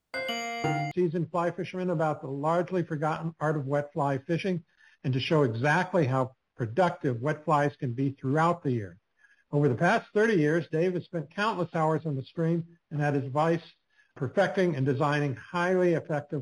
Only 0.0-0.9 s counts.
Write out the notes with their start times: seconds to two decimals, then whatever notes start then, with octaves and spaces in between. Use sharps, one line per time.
0.14 C5 F#6 C7
0.29 A#3 F#7
0.64 D3 D#3 F5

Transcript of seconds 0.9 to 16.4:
seasoned fly fishermen about the largely forgotten art of wet fly fishing and to show exactly how productive wet flies can be throughout the year. Over the past 30 years, Dave has spent countless hours on the stream and had his advice perfecting and designing highly effective